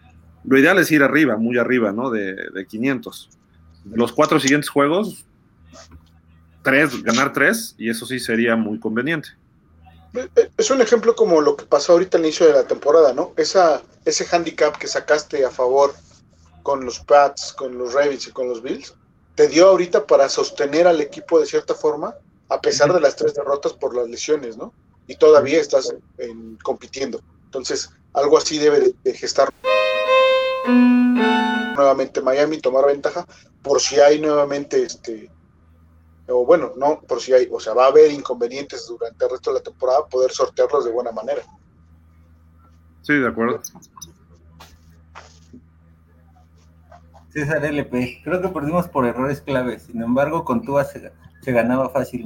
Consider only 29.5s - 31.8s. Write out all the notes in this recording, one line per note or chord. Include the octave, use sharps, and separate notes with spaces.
C5 D#5
C5
B3
A3 F#5